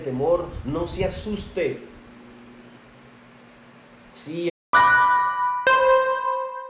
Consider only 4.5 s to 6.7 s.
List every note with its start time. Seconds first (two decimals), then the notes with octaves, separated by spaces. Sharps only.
4.73 B5 D6 F#6 A#6
5.67 C5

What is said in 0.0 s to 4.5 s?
temor, no se asuste. Sí